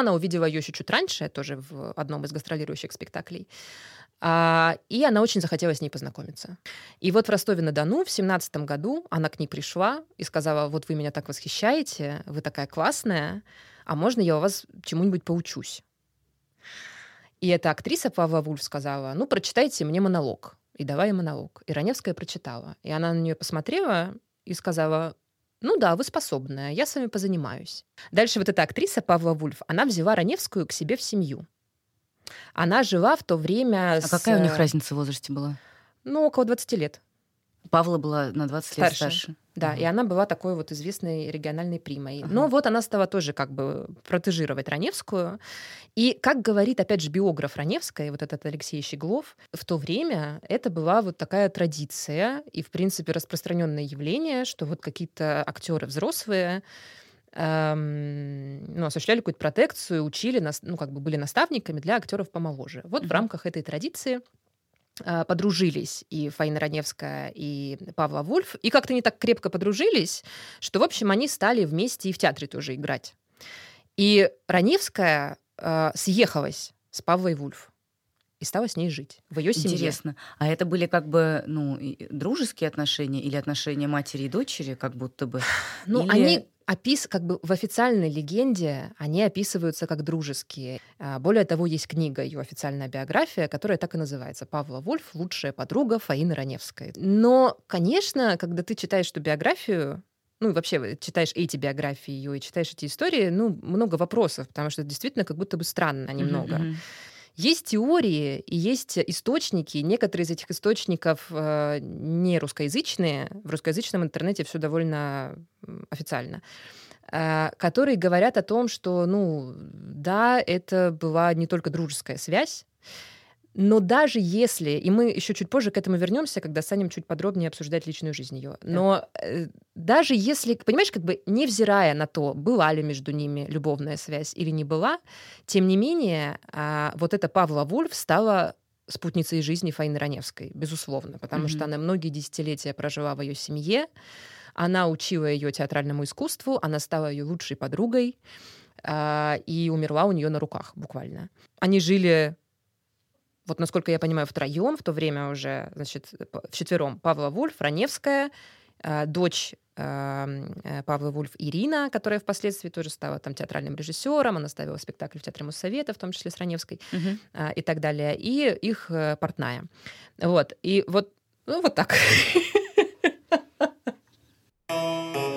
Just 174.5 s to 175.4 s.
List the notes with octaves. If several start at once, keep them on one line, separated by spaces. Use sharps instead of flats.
E3
C#3